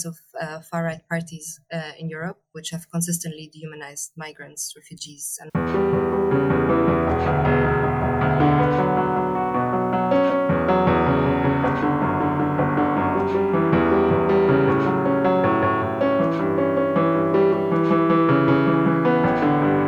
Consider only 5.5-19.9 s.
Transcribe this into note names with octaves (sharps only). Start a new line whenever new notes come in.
E2
G3
E2
G3
C#3
E2
E3
E2
E1
D2
E1
E1
E1
E1
D2
D3
B3
F#3
F#3
F#3
F#4
B2
F#3
F#3
C#4
C#4
E2
F#3
E2
C#3
C#3
C#3
G1
D3
F#2
D3
D3
G1
D3
F#2
G3
G3
E3
E2
G3
E2
G3
C#3
A2
F#3
C#4
F#3
A2
A2
A2
C#4
E3
G2
C#4
C#4
E3
G2
G3
G3
E3
E3
E3
C#3
C#3
E3
E3
B3
A1
D3
G2